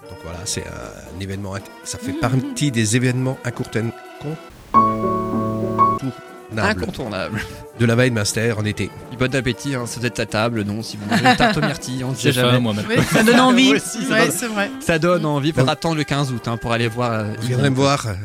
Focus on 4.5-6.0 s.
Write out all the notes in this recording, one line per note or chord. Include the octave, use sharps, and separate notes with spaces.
A2 C#6
F#3
A2
F#3
C#6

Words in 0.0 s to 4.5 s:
Donc voilà, c'est un événement, ça fait partie des événements incontournables